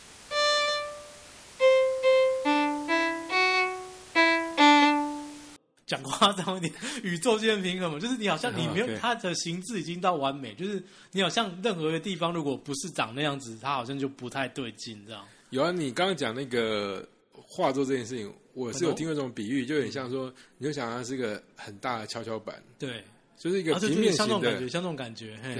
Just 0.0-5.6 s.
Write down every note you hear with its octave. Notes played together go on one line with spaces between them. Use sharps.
D5
C5
C5
D4
E4
F#4
E4
D4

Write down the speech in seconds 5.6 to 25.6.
讲夸张一点，宇宙间的平衡嘛， 就是你好像你没有、 它的形制已经到完美，就是你好像任何一个地方如果不是长那样子，它好像就不太对劲这样。有啊，你刚刚讲那个画作这件事情，我是有听过这种比喻，就有点像说，你就想它是一个很大的跷跷板，对，就是一个平对，面型的像那种感觉，，像那种感觉，嘿。